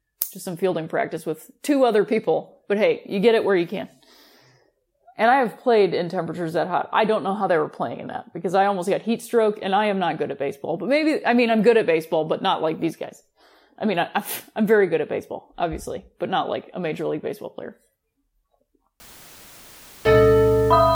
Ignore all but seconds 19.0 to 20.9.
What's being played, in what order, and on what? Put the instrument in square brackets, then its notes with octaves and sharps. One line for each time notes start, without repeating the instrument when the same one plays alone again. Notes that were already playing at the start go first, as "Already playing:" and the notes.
[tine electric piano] C2 A#2 C#4 [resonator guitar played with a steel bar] A4 D#5 [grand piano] A6 C#7 F#7
[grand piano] E5 F5 [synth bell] B5 D#6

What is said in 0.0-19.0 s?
just some fielding practice with two other people. But hey, you get it where you can. And I have played in temperatures that hot. I don't know how they were playing in that because I almost got heat stroke and I am not good at baseball. But maybe, I mean, I'm good at baseball, but not like these guys. I mean, I, I'm very good at baseball, obviously, but not like a major league baseball player.